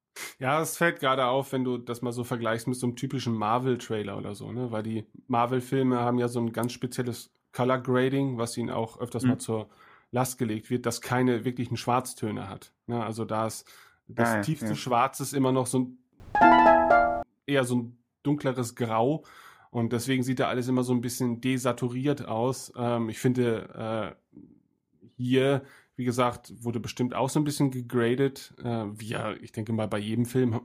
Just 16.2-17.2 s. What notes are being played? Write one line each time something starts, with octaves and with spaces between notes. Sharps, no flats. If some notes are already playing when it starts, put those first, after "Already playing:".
G#5
B3 E4 F5 A5
B5
A5
E5 G#5
D5 F5